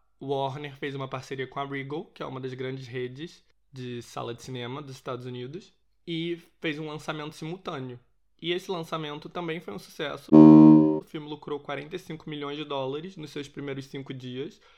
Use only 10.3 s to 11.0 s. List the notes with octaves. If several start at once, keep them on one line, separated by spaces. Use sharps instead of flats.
D#2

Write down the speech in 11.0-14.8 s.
O filme lucrou 45 milhões de dólares nos seus primeiros cinco dias,